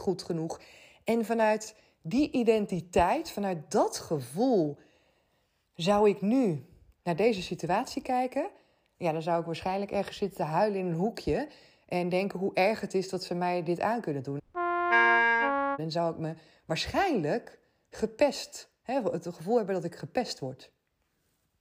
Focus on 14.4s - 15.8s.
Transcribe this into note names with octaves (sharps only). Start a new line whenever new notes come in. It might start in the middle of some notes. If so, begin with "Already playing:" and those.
F4
A#3
C#4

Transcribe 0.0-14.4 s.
goed genoeg. En vanuit die identiteit, vanuit dat gevoel... zou ik nu naar deze situatie kijken... ja, dan zou ik waarschijnlijk ergens zitten te huilen in een hoekje... en denken hoe erg het is dat ze mij dit aan kunnen doen.